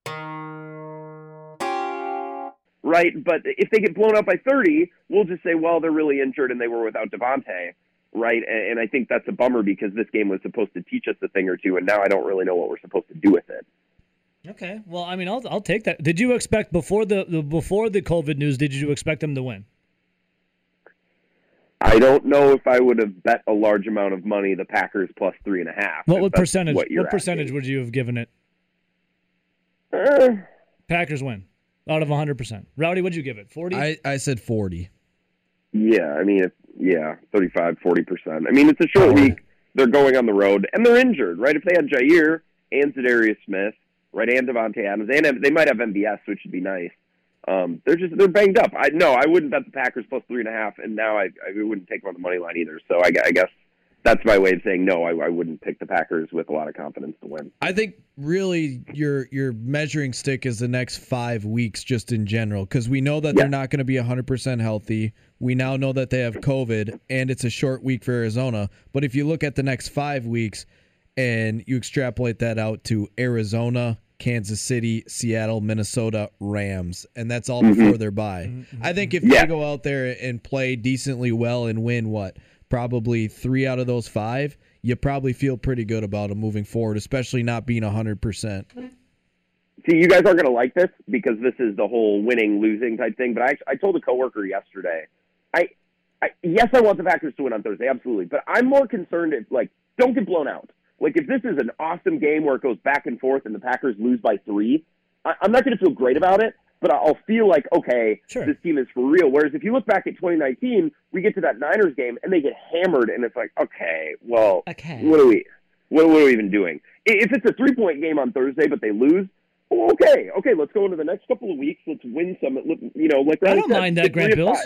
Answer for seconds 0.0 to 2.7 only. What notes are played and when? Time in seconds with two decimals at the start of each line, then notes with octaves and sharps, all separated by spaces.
0.06 D#3
1.60 C#4 F4 G4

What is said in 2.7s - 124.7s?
right? But if they get blown out by 30, we'll just say, well, they're really injured and they were without Davante, right? And, and I think that's a bummer because this game was supposed to teach us a thing or two, and now I don't really know what we're supposed to do with it. Okay. Well, I mean, I'll I'll take that. Did you expect before the, the before the COVID news? Did you expect them to win? I don't know if I would have bet a large amount of money the Packers plus three and a half. What what percentage? What, What, percentage would you have given it? Uh, Packers win out of 100. percent Rowdy, what'd you give it? 40. I, I said 40. yeah, I mean, it's, yeah, 35, 40%. I mean, it's a short week. They're going on the road, and they're injured, right? If they had Jaire and Za'Darius Smith, right, and Davante Adams, and they might have MVS, which would be nice. Um, they're just they're banged up. I no, I wouldn't bet the Packers plus three and a half, and now I I wouldn't take them on the money line either. So I, I guess that's my way of saying no. I, I wouldn't pick the Packers with a lot of confidence to win. I think really your your measuring stick is the next five weeks just in general because we know that Yeah. they're not going to be 100% healthy. We now know that they have COVID and it's a short week for Arizona. But if you look at the next five weeks and you extrapolate that out to Arizona, Kansas City, Seattle, Minnesota, Rams, and that's all mm-hmm. before their bye. Mm-hmm, mm-hmm. I think if Yeah. they go out there and play decently well and win what probably three out of those five, you probably feel pretty good about them moving forward, especially not being 100%. See, you guys aren't going to like this because this is the whole winning losing type thing. But I, I told a coworker yesterday, I, I, yes, I want the Packers to win on Thursday, absolutely. But I'm more concerned if like don't get blown out. Like if this is an awesome game where it goes back and forth and the Packers lose by three, I, I'm not going to feel great about it. But I'll feel like okay, Sure. this team is for real. Whereas if you look back at 2019, we get to that Niners game and they get hammered, and it's like okay, well, Okay. what are we, what, what are we even doing? If it's a three point game on Thursday but they lose, oh, okay, okay, let's go into the next couple of weeks. Let's win some. You know, like I don't mind that, Grant Bills.